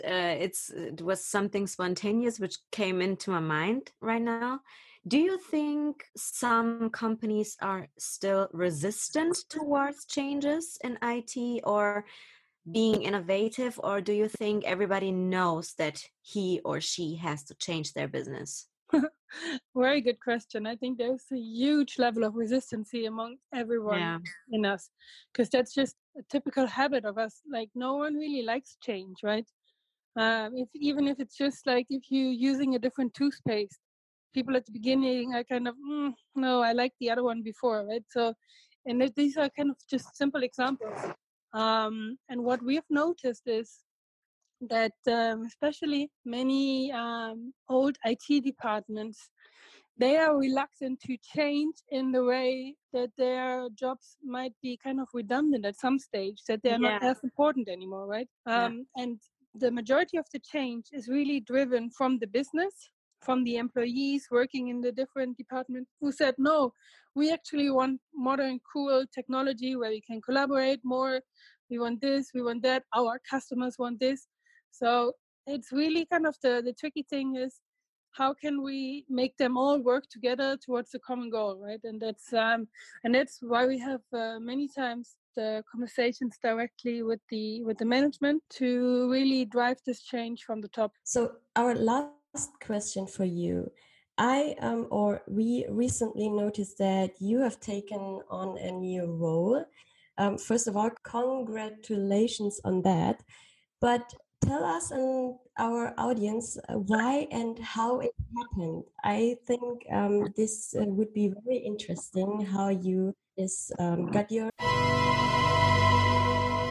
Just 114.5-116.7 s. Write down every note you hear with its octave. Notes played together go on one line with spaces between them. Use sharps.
G1 B2 B4 E5 B5 C6